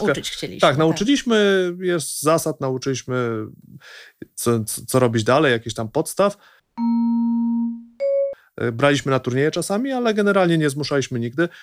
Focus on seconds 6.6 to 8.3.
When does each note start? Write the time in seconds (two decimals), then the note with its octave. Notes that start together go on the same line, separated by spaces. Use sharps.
6.78 A#3
8.00 C#5